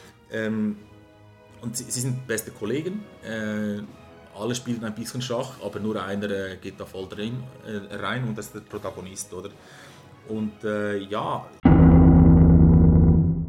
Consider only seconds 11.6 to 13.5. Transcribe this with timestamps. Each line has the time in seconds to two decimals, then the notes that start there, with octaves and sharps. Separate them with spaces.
11.65 F#1 D#2 E3 C4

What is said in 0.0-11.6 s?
Ähm, und sie, sie sind beste Kollegen. Äh, alle spielen ein bisschen Schach, aber nur einer äh, geht da voll drin, äh, rein und das ist der Protagonist, oder? Und äh, ja,